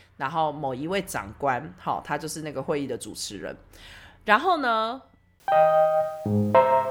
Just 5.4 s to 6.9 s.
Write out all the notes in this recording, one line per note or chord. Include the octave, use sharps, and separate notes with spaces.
D#5 G5
G#2
C5 E5 A#5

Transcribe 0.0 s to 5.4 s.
然后某一位长官，好，他就是那个会议的主持人。然后呢，